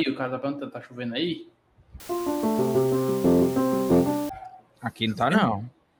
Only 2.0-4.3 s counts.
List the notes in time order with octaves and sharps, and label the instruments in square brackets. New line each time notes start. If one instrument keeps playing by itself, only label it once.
[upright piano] F4
D4
A3
C3
C3
C4
G3
[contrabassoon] F2 [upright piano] C3
[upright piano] C3
C4
G3
[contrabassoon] F2 [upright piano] C3
[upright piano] D4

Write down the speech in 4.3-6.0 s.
Aqui não tá, não.